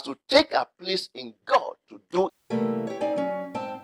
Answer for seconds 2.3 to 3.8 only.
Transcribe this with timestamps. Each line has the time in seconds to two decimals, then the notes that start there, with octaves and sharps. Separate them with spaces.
2.50 C3 E3 G3 A3 A#3
2.87 G4 C#5
3.01 C4 D#4 D5 G#5
3.16 F#3 C#4
3.54 G#2 C4 G5 A5